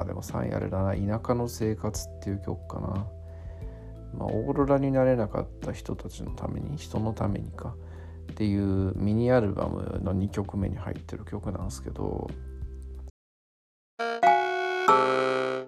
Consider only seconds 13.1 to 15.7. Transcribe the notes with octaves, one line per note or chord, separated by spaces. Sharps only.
A#3
F#4 F5 G#5
C3 G#4 A5 E6